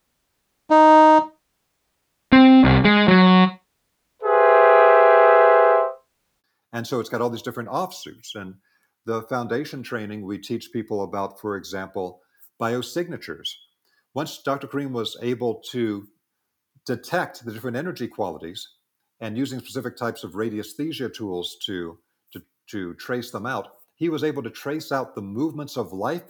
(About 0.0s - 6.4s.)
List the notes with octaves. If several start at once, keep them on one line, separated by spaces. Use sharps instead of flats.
D#4
C4
C2
G#3
F#3
G4 G#4 B4 C5 E5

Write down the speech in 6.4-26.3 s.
And so it's got all these different offsuits. And the foundation training, we teach people about, for example, biosignatures. Once Dr. Karim was able to detect the different energy qualities and using specific types of radiesthesia tools to, to, to trace them out, he was able to trace out the movements of life